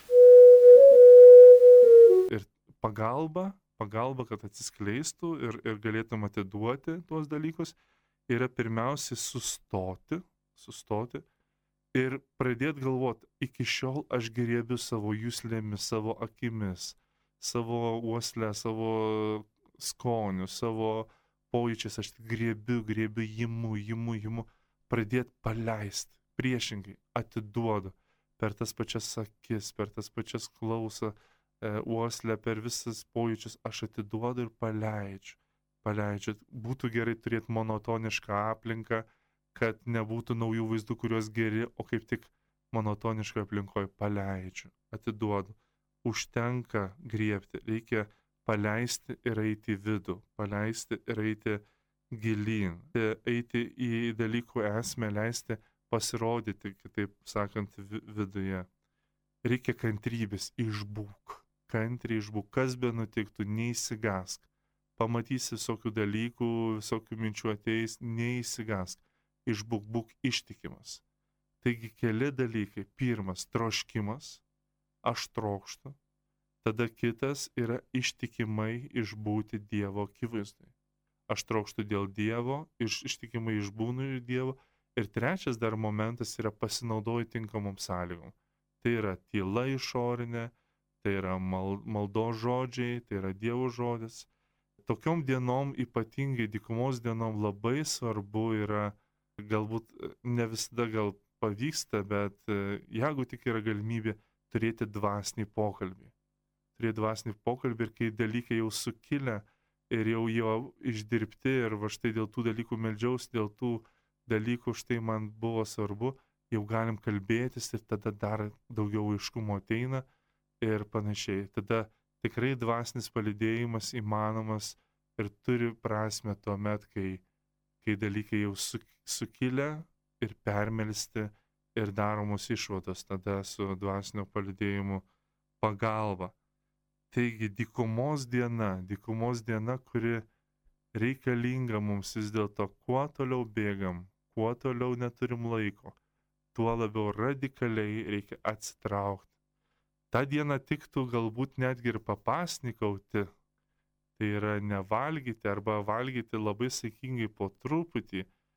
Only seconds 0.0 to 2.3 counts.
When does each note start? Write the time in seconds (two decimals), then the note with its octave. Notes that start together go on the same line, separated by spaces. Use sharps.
0.10 B4
0.60 B4
0.77 C#5
0.92 B4
1.59 B4
1.84 A#4
2.08 F#4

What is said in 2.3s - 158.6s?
Ir pagalba pagalba, kad atsiskleistų ir, ir galėtum atiduoti tuos dalykus, yra pirmiausiai sustoti, sustoti ir pradėti galvoti, iki šiol aš gerėbiu savo jūslėmis, savo akimis, savo uoslę, savo skoniu, savo pojūčiais, aš grėbiu, grėbiu, jimu, jimu, jimu, pradėti paleisti, priešingai atiduodu per tas pačias akis, per tas pačias klausą, E, uoslę, per visas pojūčius aš atiduodu ir paleidžiu. Paleidžiu. Būtų gerai turėti monotonišką aplinką, kad nebūtų naujų vaizdų, kuriuos geri, o kaip tik monotoniškoje aplinkoje paleidžiu, atiduodu. Užtenka griebti, reikia paleisti ir eiti į vidų, paleisti ir eiti gilyn, eiti į dalykų esmę, leisti pasirodyti, kitaip sakant, viduje. Reikia kantrybės, išbūk kantriai išbūk, kas be nutiktų, neįsigask. Pamatysi visokių dalykų, visokių minčių ateis, neįsigask. Išbūk, būk ištikimas. Taigi keli dalykai. Pirmas- troškimas, aš trokštu. Tada kitas yra ištikimai išbūti Dievo akivaizdai. Aš trokštu dėl Dievo, iš, ištikimai išbūnu ir Dievo. Ir trečias dar momentas yra pasinaudoju tinkamom sąlygom. Tai yra tyla išorinė, tai yra mal, maldo žodžiai, tai yra Dievo žodis. Tokiom dienom, ypatingai dykumos dienom, labai svarbu yra, galbūt ne visada gal pavyksta, bet e, jeigu tik yra galimybė turėti dvasinį pokalbį. Turėti dvasinį pokalbį ir kai dalykai jau sukilę ir jau jo išdirbti ir va štai dėl tų dalykų melžiaus, dėl tų dalykų štai man buvo svarbu, jau galim kalbėtis ir tada dar daugiau aiškumo ateina ir panašiai. Tada tikrai dvasinis palidėjimas įmanomas ir turi prasme tuo met, kai, kai dalykai jau su, sukilę ir permelsti ir daromos išvados tada su dvasinio palidėjimu pagalba. Taigi dykumos diena, dykumos diena, kuri reikalinga mums vis dėlto, kuo toliau bėgam, kuo toliau neturim laiko, tuo labiau radikaliai reikia atsitraukti tą dieną tiktų galbūt netgi ir papasnikauti, tai yra nevalgyti arba valgyti labai sėkingai po truputį,